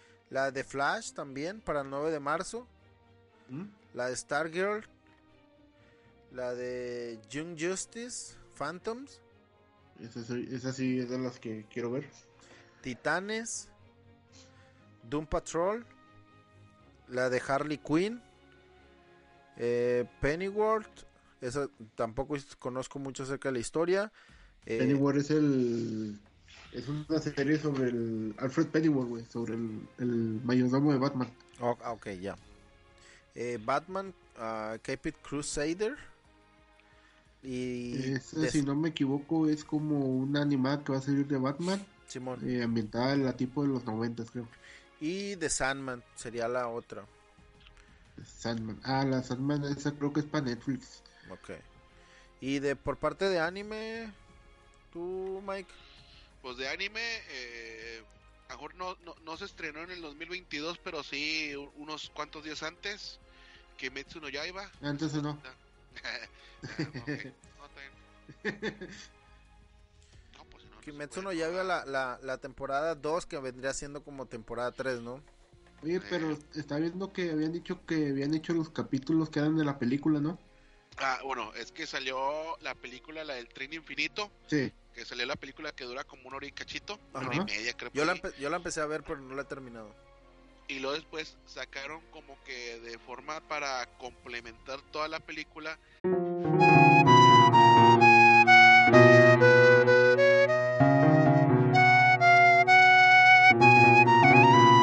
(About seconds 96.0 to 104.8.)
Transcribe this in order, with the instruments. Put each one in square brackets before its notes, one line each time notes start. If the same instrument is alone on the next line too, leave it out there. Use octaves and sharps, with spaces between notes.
[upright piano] F#3
F3
D#3
F#3
[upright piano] F3 [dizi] G#5
[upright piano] D#3
C#3
[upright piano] B2 [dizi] B5
[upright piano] A#2
[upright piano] A#2 [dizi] A#5
[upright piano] A#2
[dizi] G#5
F#5
[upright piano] A#2
[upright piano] B2 [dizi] D#5
[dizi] B4
B4
C#5
D#5
[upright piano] C#3
D#3
C#3
B2
[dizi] F#5
F5
F#5
[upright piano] A#2
[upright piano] B2 [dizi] G#5
[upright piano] A#2
B2
[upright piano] A#2 [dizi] A#5
[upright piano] C#3 [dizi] F#5
[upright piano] B2 [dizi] G#5
[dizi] A#5
[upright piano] A#2 [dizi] B5